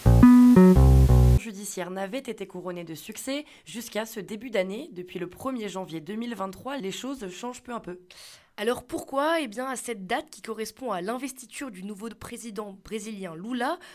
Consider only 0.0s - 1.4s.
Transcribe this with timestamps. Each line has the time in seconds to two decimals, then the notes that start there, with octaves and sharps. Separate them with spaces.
0.06 A#1
0.23 B3
0.56 F#3
0.76 C2
1.09 B1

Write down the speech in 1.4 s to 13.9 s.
judiciaires n'avait été couronnée de succès jusqu'à ce début d'année. Depuis le 1er janvier 2023, les choses changent peu à peu. Alors pourquoi Eh bien à cette date qui correspond à l'investiture du nouveau président brésilien Lula,